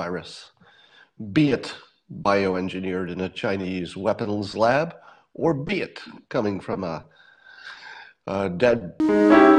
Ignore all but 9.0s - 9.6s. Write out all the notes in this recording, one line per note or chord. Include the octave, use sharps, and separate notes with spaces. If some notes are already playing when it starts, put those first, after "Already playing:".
Already playing: D#4
G#3
C#4 E4 G4